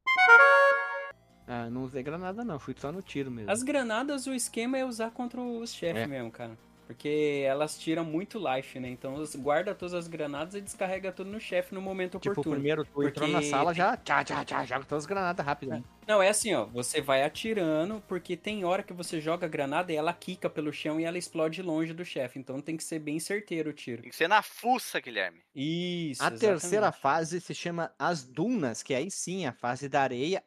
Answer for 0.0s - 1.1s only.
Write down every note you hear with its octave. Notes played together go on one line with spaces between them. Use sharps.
C6
F#5
A#4
C#5